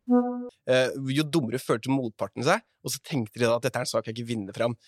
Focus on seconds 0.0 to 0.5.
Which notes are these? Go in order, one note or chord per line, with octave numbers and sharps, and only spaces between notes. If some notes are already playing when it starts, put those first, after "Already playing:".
B3